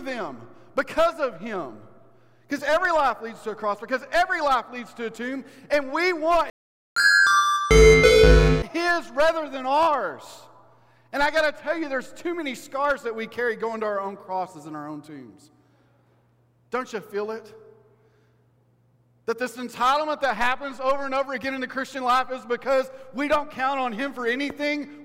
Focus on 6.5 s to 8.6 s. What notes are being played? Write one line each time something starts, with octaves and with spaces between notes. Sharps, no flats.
F6 G6 G#6
D6
G#1 A4 C7
A4 B4
G#1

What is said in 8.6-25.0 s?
His rather than ours. And I got to tell you, there's too many scars that we carry going to our own crosses and our own tombs. Don't you feel it? That this entitlement that happens over and over again in the Christian life is because we don't count on Him for anything.